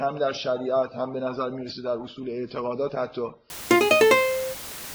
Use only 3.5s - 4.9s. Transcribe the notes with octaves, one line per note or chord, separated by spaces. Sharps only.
F4
G#4
D#5
A4
C5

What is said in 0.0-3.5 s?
هم در شریعت هم به نظر می‌رسه در اصول اعتقادات حتی.